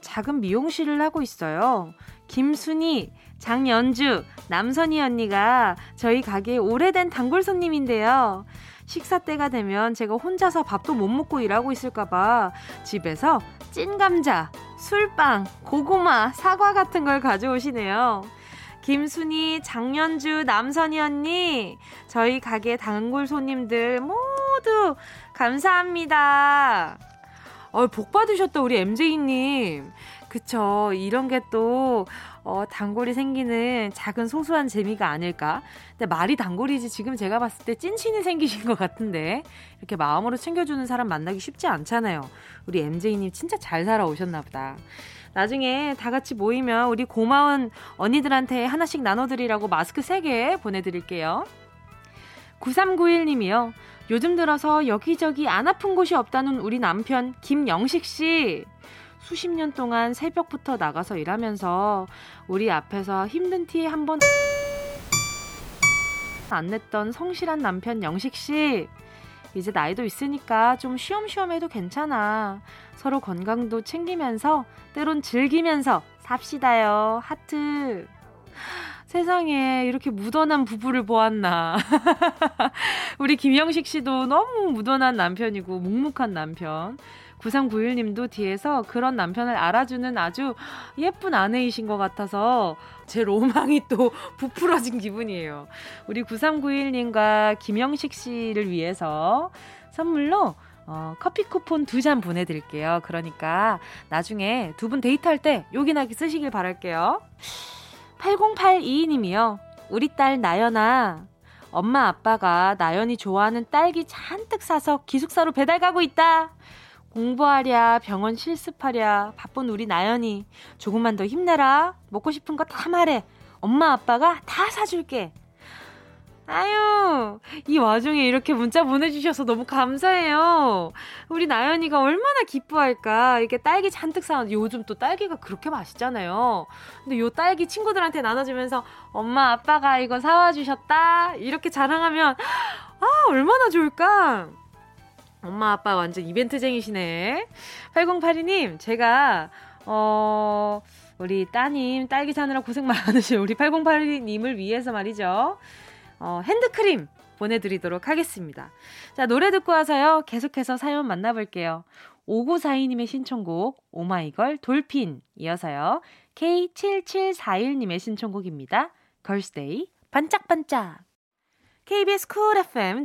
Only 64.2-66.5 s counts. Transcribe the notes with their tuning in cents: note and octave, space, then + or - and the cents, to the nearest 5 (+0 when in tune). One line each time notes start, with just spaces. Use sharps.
D5 -45
D6 -10
D6 -45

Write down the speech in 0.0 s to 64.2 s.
작은 미용실을 하고 있어요. 김순희, 장연주, 남선희 언니가 저희 가게에 오래된 단골 손님인데요. 식사 때가 되면 제가 혼자서 밥도 못 먹고 일하고 있을까봐 집에서 찐 감자, 술빵, 고구마, 사과 같은 걸 가져오시네요. 김순희, 장연주, 남선희 언니, 저희 가게 단골 손님들 모두 감사합니다. 어, 복 받으셨다, 우리 MJ님. 그쵸. 이런 게 또, 어, 단골이 생기는 작은 소소한 재미가 아닐까. 근데 말이 단골이지 지금 제가 봤을 때 찐친이 생기신 것 같은데. 이렇게 마음으로 챙겨주는 사람 만나기 쉽지 않잖아요. 우리 MJ님 진짜 잘 살아오셨나 보다. 나중에 다 같이 모이면 우리 고마운 언니들한테 하나씩 나눠드리라고 마스크 3개 보내드릴게요. 9391님이요. 요즘 들어서 여기저기 안 아픈 곳이 없다는 우리 남편 김영식 씨. 수십 년 동안 새벽부터 나가서 일하면서 우리 앞에서 힘든 티한번